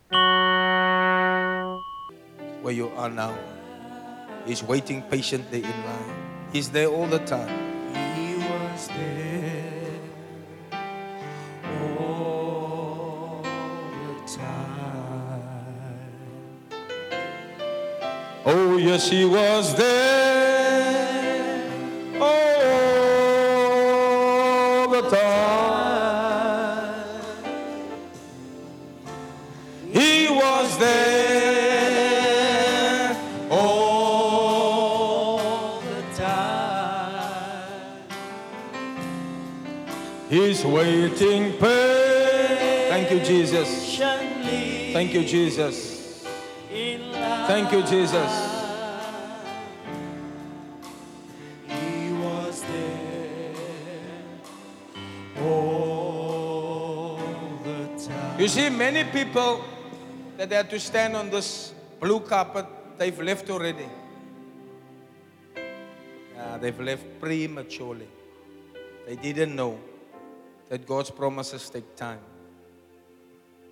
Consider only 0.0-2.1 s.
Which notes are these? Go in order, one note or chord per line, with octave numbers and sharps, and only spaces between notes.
F#3 F#4 C#6 F#7 G7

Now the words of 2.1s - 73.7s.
where you are now. He's waiting patiently in line. He's there all the time. He was there yes, he was there all the time. He was there all the time. He's waiting. patiently. Thank you, Jesus. Thank you, Jesus. Thank you, Jesus. You see, many people that had to stand on this blue carpet, they've left already. Yeah, they've left prematurely. They didn't know that God's promises take time.